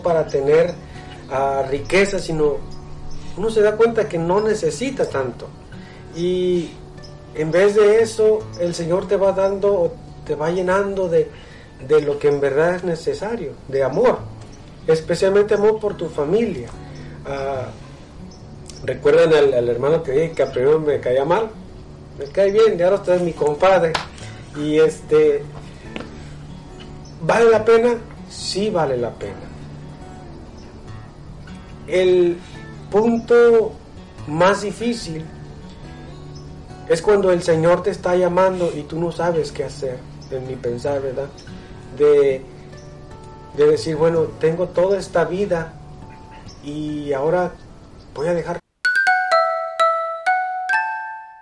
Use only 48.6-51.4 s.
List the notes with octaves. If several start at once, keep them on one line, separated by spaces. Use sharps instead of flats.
F#6
G6
F#5 F#6
E5 E6
E5 E6
F#5 F#6
G6
A5 A6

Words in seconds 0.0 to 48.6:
para tener ah, riqueza, sino uno se da cuenta que no necesita tanto. Y en vez de eso, el Señor te va dando, te va llenando de, de lo que en verdad es necesario, de amor, especialmente amor por tu familia. Ah, Recuerdan al, hermano que dije que primero me caía mal, me cae bien, y ahora usted es mi compadre. Y este, ¿vale la pena? Sí vale la pena. El punto más difícil es cuando el Señor te está llamando y tú no sabes qué hacer, en mi pensar, ¿verdad? De, de decir, bueno, tengo toda esta vida y ahora voy a dejar